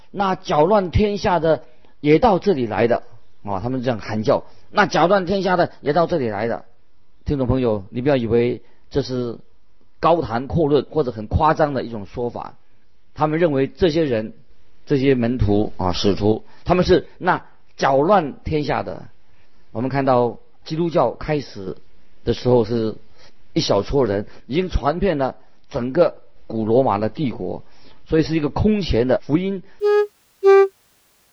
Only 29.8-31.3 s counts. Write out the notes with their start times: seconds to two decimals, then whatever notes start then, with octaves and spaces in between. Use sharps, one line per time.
29.82 G#4
30.43 G4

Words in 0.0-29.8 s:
那搅乱天下的也到这里来的啊！他们这样喊叫，那搅乱天下的也到这里来的。听众朋友，你不要以为这是高谈阔论或者很夸张的一种说法。他们认为这些人、这些门徒啊、使徒，他们是那搅乱天下的。我们看到基督教开始的时候是一小撮人，已经传遍了整个古罗马的帝国，所以是一个空前的福音。